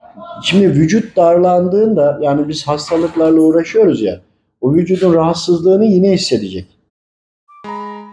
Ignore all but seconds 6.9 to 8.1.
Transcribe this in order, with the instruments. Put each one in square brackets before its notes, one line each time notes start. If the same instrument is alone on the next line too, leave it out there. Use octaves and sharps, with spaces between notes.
[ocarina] D6
[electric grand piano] G#3 A#5 [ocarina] B5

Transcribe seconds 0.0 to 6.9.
şimdi vücut darlandığında yani biz hastalıklarla uğraşıyoruz ya o vücudun rahatsızlığını yine hissedecek.